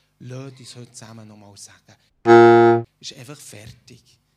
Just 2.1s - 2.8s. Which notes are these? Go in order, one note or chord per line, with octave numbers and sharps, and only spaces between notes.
A#2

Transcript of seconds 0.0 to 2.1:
Lasst uns heute zusammen nochmal sagen,